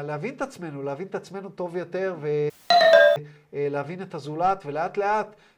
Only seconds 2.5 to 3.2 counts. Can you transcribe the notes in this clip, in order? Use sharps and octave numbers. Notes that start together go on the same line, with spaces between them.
F5
E5
D5